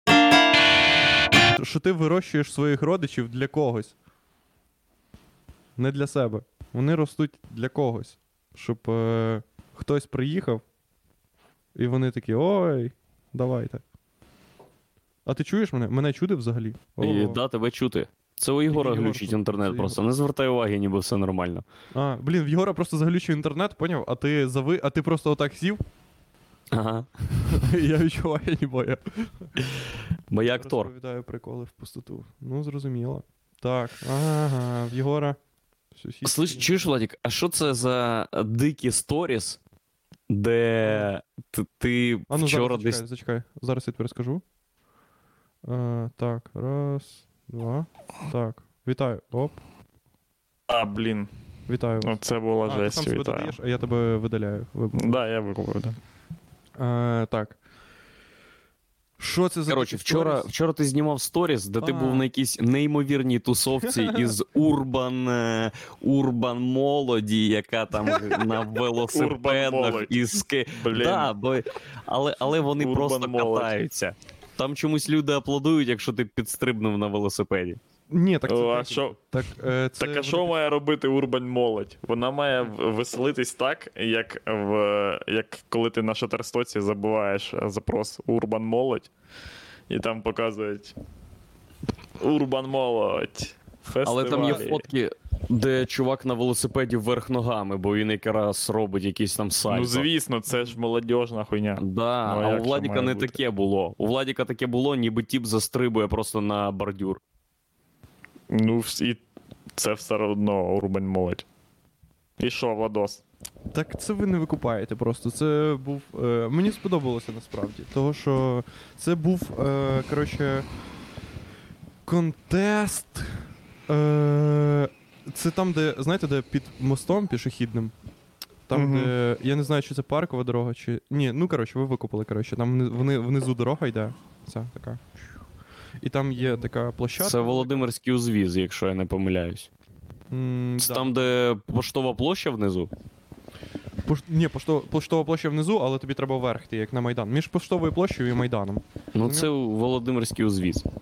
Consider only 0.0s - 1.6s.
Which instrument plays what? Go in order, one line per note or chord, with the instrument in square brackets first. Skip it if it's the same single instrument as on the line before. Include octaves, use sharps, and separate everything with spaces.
[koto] A#3 D4 F5
E4 F5 F#5
[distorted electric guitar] D4 F#4
[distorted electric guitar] A2 C#3 [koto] F4 D5 G5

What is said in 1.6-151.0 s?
що ти вирощуєш своїх родичів для когось. Не для себе. Вони ростуть для когось. Щоб е... хтось приїхав, і вони такі: ой, давайте. А ти чуєш мене? Мене чути взагалі? І да, тебе чути. Це у Єгора глючить інтернет це просто. Не звертай уваги, ніби все нормально. А, блін, в Єгора просто заглючив інтернет, поняв? А ти зави... а ти просто отак сів, Ага. я відчуваю, ніби я. Бо я актор. Я Розповідаю приколи в пустоту. Ну, зрозуміло. Так, ага, в Єгора. Слиш, чуєш, Владік, а що це за дикі сторіс, де ти, ти А ну вчора зараз десь. зачекай, зачекай. Зараз я тобі розкажу. Е, так, раз, два. Так. Вітаю. Оп. А, блін, Вітаю вас. ну це була а, ти сам жесть, себе вітаю. додаєш, а я тебе видаляю. Вибач. Да, я викупив, да. Е, так. Що це за Коротше, вчора, сторіс? вчора ти знімав сторіс, де ти був на якійсь неймовірній тусовці із урбан, е, урбан молоді, яка там на велосипедах із ски. Да, бо, але, але вони Урбан просто молодь. катаються. Там чомусь люди аплодують, якщо ти підстрибнув на велосипеді. Ні, так це. О, а так, що? Так, е, це Так а що має робити урбань молодь? Вона має веселитись так, як в як коли ти на шатерстоці забуваєш запрос Урбан молодь, і там показують Урбан молодь. Але там є фотки, де чувак на велосипеді вверх ногами, бо він якраз робить якийсь там сальто. Ну звісно, це ж молодіжна хуйня. Да, Ну, а а у Владіка не бути? таке було. У Владіка таке було, ніби тіп застрибує просто на бордюр. Ну і це все одно урбань молодь. І що, Владос? Так це ви не викупаєте просто. Це був. Е, мені сподобалося насправді. Того, що це був, е, коротше, контест. Е, це там, де, знаєте, де під мостом пішохідним. Там, Мгм. де. Я не знаю, чи це паркова дорога, чи. Ні, ну коротше, ви викупили, коротше. Там вони, внизу дорога йде. Ця така. І там є така площадка. Це Володимирський узвіз, якщо я не помиляюсь. М, Це да. там, де поштова площа внизу. Пош... Ні, поштова, поштова площа внизу, але тобі треба вверх йти, як на Майдан. Між поштовою площею і Майданом. Ну, це Володимирський узвіз.